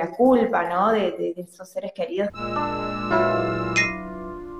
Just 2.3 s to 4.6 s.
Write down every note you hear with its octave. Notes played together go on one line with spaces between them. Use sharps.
A#2 G#3 E6
D4
F#3 E4 F4 B4
A#6 C7 D#7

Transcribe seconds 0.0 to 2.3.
la culpa, ¿no? De, de, esos seres queridos